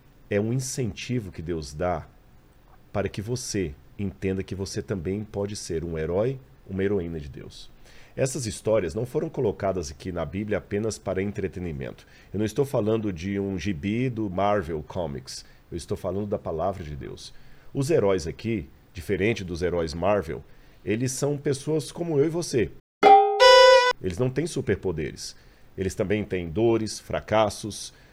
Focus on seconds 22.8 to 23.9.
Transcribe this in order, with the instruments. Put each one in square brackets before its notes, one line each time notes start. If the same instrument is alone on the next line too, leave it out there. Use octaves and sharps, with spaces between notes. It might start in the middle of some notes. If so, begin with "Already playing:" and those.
[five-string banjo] G#4 F5 G5
[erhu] B4 [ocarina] C5